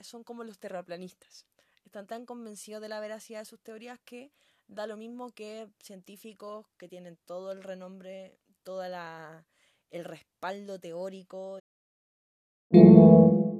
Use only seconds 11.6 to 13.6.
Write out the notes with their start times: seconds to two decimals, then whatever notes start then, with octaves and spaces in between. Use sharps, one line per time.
12.74 F#2 E3 F#3 G#3 A3 F4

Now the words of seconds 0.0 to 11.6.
son como los terraplanistas. Están tan convencidos de la veracidad de sus teorías que da lo mismo que científicos que tienen todo el renombre, todo el respaldo teórico